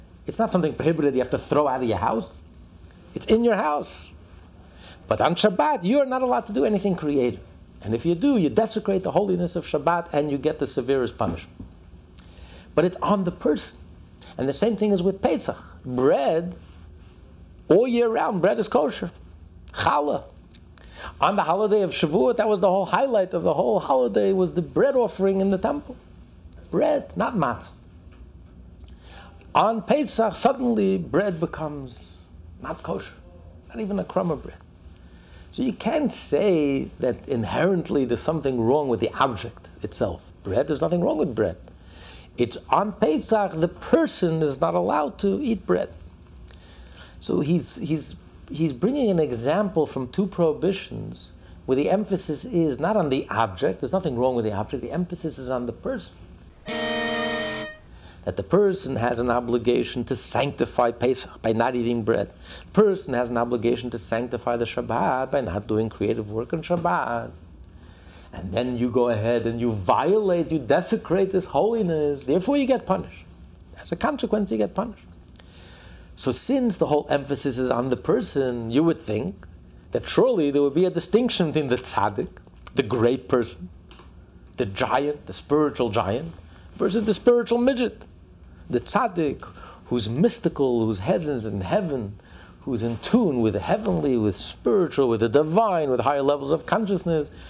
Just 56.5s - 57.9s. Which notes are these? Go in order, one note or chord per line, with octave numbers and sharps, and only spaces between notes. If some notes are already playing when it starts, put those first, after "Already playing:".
A3 A#3 D#4 D#5